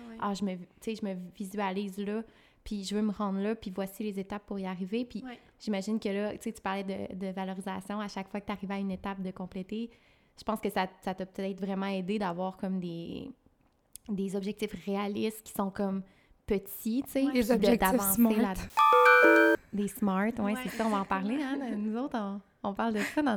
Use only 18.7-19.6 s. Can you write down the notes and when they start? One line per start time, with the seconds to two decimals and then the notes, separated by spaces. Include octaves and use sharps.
18.77 A5 D6 D#6
18.93 B4
19.05 E6 F#6 G6 D7
19.23 E4 A4 D5
19.36 G6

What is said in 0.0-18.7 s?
ah, je me, tu sais, je me visualise là, puis je veux me rendre là, puis voici les étapes pour y arriver. Puis j'imagine que là, tu sais, tu parlais de, de valorisation, à chaque fois que tu arrives à une étape de compléter, je pense que ça ça t'a peut-être vraiment aidé d'avoir comme des, des objectifs réalistes qui sont comme petits, tu sais, Ouais. de- objectifs d'avancer smart. là-